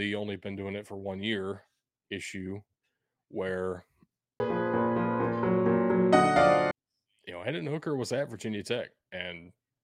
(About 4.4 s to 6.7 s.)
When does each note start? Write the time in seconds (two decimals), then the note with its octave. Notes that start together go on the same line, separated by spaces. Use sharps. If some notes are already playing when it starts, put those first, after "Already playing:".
Already playing: A#2 G#4 B4
4.50 F3
4.73 A#2
4.96 F3
5.20 A#2
5.43 F#3
5.66 A#2
5.90 F#3
6.12 D3 D#5 F#5
6.36 F3 D5 F5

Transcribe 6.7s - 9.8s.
you know Hendon Hooker was at Virginia Tech and